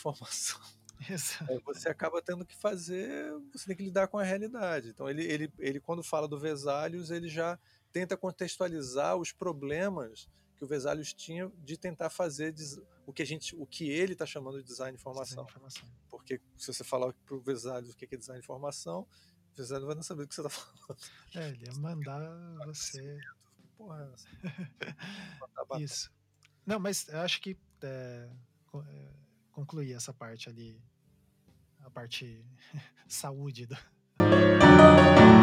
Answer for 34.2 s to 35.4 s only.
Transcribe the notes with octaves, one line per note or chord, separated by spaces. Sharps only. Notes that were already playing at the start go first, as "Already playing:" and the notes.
Already playing: G#2 F3 D5
C#5
F2 D3 F#3 D5
D#5
C#5
A2 F#3 D5